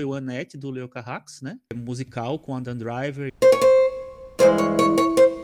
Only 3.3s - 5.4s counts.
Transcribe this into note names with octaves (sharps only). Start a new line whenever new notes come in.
C5
C#5
C5
G2 E3 G#3 C5
C#5
C#5
C#5
C5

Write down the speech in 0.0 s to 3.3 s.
o Annette, do Leo Carrax, né? Musical com a Dan Driver